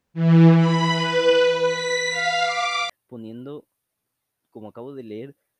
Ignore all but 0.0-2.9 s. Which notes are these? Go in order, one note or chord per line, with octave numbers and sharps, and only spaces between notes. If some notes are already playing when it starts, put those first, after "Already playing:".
E3
B5
B4
B6
F5
D6